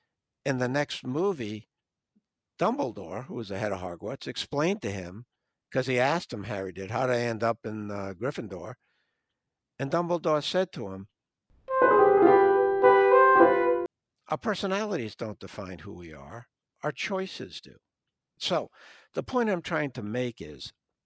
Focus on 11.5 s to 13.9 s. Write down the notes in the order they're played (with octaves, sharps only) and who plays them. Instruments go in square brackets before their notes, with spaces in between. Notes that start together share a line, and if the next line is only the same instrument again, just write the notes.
[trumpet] C5
[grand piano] B4
G#4
G4
G#4
F4
[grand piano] G4 [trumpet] B4
[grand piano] G4 [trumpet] B4
[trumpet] C5
[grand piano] G4
[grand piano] F4 [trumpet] B4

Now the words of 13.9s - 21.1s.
Our personalities don't define who we are, our choices do. So the point I'm trying to make is